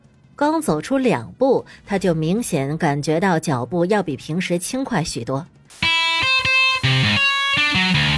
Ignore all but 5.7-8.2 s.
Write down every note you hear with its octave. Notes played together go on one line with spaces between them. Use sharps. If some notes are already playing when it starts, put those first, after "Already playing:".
E4
C5
C5
C3
G#2
C#5
D4
F#3
D2